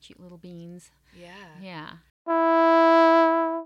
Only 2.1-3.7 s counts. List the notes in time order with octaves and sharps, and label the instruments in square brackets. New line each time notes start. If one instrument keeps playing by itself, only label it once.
[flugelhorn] E4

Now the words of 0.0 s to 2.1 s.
cute little beans. Yeah. Yeah.